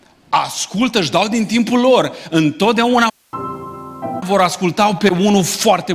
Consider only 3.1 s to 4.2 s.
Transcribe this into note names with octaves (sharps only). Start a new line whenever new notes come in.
F2 D3 G3 D4 C6 E6
A2 F3 B3 E4 E5 G5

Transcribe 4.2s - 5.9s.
vor asculta pe unul foarte